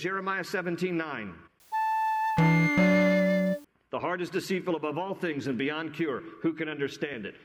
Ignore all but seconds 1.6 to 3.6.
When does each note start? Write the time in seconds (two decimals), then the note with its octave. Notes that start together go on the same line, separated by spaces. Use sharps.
1.72 A5
2.38 E3 D4 C7
2.77 F#3 D5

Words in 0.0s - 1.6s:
Jeremiah 17 9?